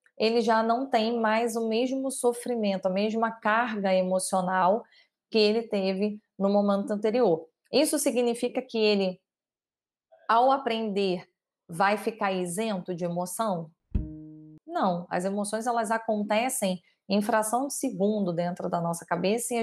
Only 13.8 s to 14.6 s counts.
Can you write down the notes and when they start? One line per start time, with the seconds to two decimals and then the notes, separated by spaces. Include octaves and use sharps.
13.95 D#3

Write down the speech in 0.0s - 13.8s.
ele já não tem mais o mesmo sofrimento, a mesma carga emocional que ele teve no momento anterior. Isso significa que ele, ao aprender, vai ficar isento de emoção?